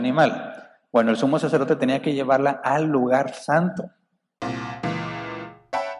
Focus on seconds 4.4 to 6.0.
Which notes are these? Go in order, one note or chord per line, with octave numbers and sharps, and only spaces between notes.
C2 A#2
C#2 A#2 E3
C#5 E5 F#5 G5 A5 B5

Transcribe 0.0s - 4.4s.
animal. Bueno, el sumo sacerdote tenía que llevarla al lugar santo.